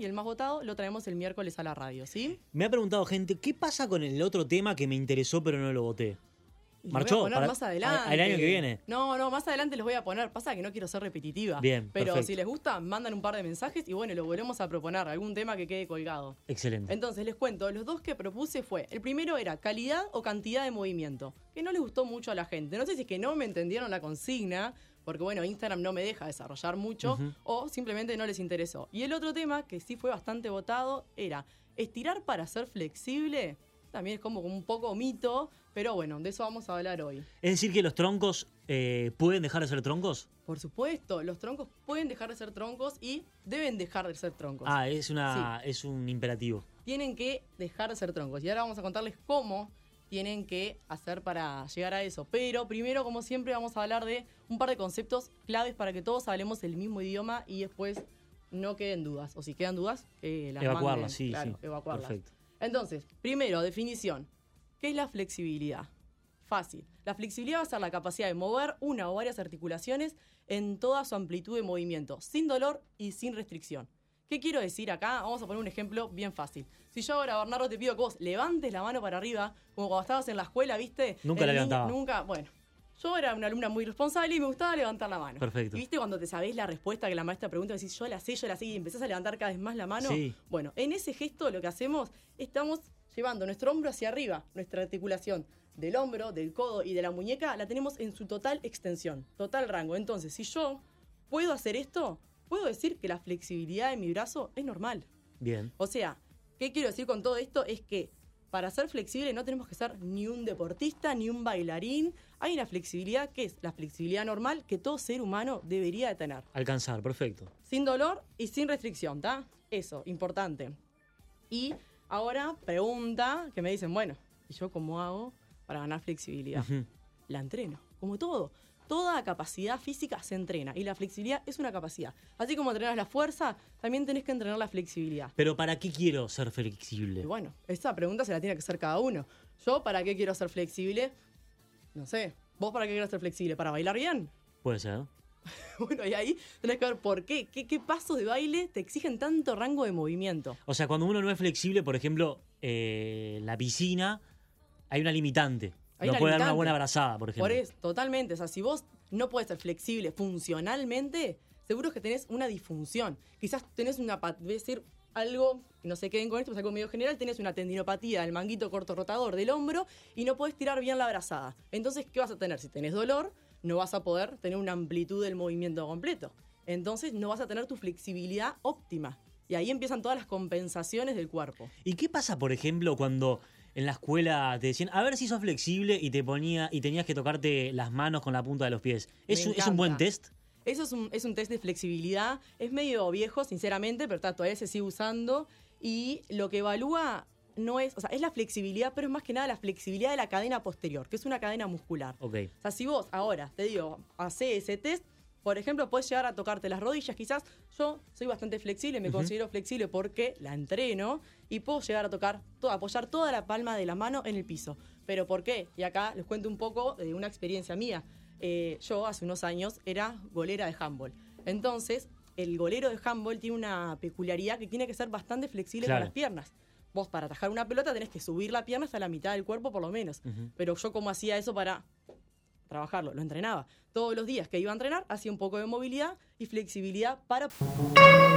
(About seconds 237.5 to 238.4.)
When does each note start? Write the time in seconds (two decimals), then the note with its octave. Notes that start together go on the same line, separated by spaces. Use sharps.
237.61 C#3
237.79 D3
237.97 E3 C#5